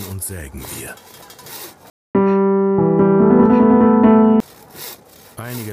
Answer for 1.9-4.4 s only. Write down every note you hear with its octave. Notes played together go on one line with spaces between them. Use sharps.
G3
E3
G3
A3
B3
A3
B3
A3
B3
A3
A3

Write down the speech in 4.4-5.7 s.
Einige